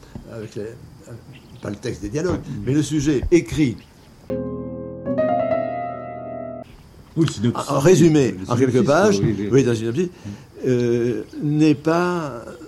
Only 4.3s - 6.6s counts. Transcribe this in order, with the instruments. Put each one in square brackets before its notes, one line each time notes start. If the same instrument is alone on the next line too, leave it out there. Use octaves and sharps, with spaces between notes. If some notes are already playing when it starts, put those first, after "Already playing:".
Already playing: [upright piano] E2 B2 G#3 C4 C5
B2 G3 C4 C#5
D#5
F5
E5
E5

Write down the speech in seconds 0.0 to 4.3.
avec les- euh, pas le texte des dialogues, mais le sujet écrit